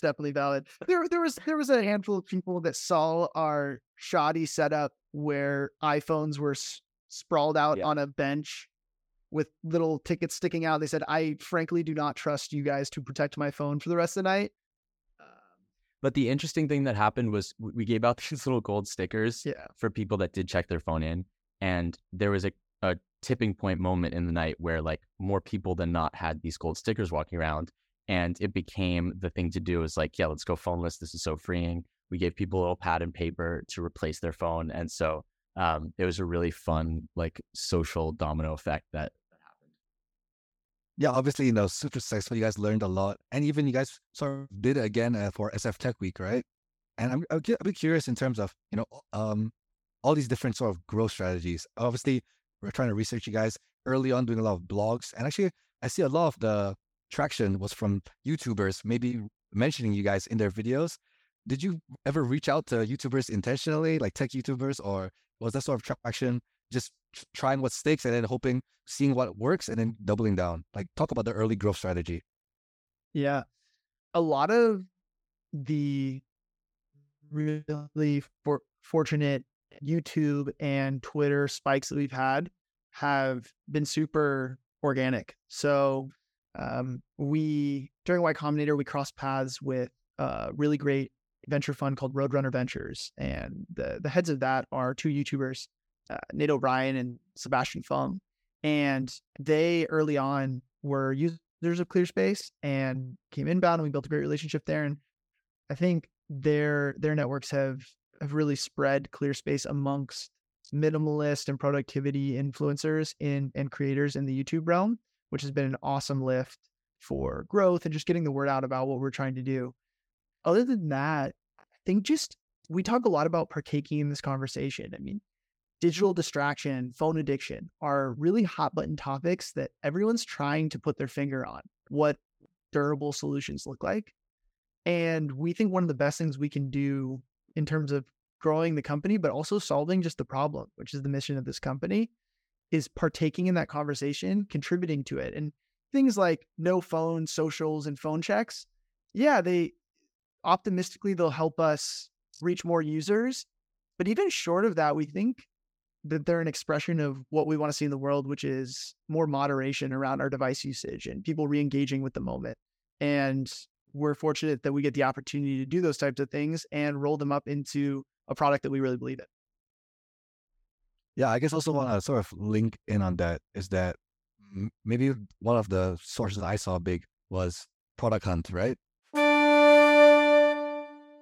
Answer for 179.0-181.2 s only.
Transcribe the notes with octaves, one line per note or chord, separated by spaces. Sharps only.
D4 D5